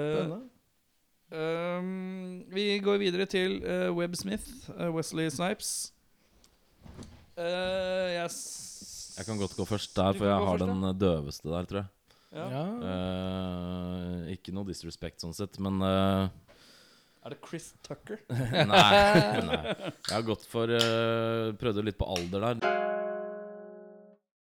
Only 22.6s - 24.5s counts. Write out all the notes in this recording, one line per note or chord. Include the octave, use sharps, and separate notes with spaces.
F#3 G#3 F#4 G#4 D#5 F5